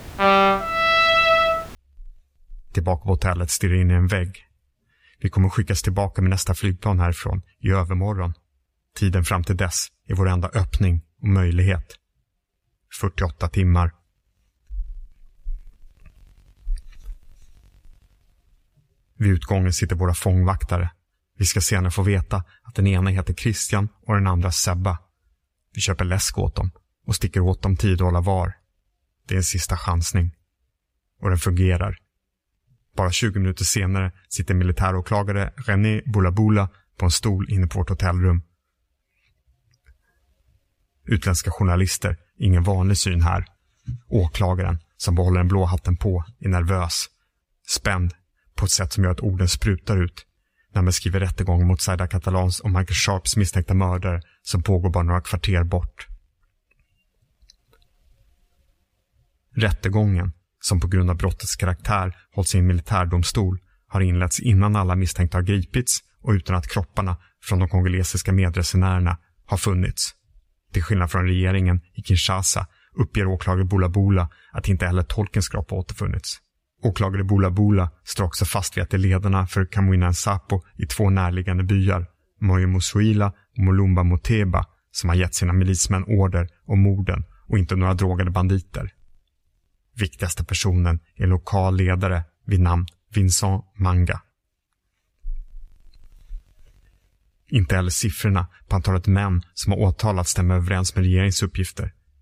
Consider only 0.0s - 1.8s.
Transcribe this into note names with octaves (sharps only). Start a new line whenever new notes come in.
G3
E5